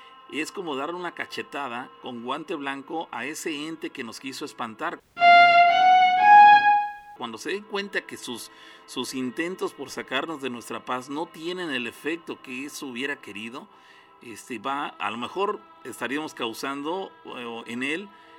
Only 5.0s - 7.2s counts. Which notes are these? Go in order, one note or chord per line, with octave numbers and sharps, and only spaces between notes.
F5
F#5
G#5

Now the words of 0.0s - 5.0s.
es como darle una cachetada con guante blanco a ese ente que nos quiso espantar.